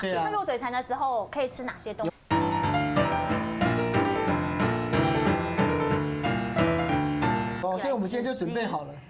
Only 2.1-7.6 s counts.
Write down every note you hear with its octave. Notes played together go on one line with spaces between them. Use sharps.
A1 G2 E3 A#5
A5
A#5
D2 D3 A5
F5
F1 E2 C3 D5
A#5
G5
A1 A2 E3
A#1 A#2 F5
A#4
A1 G2 E3 G4
G4
A4
F1 F2 D3
A#1 A#2 A4
D2 C3 E3 A#4
G5
A4
F1 F2 E3 G4
F1 E2 D3 A4
A#4
A4
D2 D3
C2 A#2 F5
F1 E2 E3 E5
E5
F5
D2 D3 G5
C2 A#2 A5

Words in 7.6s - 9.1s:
有，所以我们今天就准备好了。